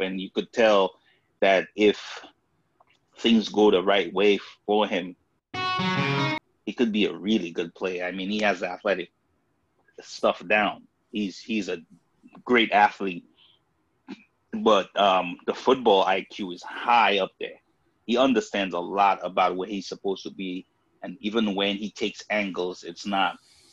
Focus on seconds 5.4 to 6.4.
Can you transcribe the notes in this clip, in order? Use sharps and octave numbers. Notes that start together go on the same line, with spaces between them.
F#4
F#3
C#3
D#4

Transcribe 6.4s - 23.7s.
he could be a really good player. I mean, he has athletic stuff down. He's he's a great athlete, but um, the football IQ is high up there. He understands a lot about where he's supposed to be, and even when he takes angles, it's not.